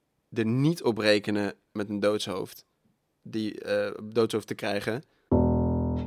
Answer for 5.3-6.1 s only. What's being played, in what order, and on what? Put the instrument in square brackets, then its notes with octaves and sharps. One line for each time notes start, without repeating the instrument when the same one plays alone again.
[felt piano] E1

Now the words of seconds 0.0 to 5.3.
er niet op rekenen met een doodshoofd, die eh, doodshoofd te krijgen,